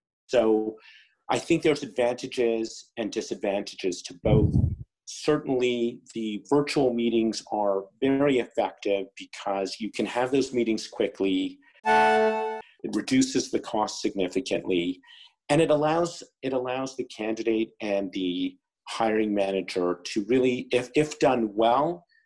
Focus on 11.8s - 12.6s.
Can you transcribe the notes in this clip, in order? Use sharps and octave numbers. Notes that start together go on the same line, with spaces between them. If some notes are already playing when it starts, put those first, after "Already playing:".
A3 F#5 A5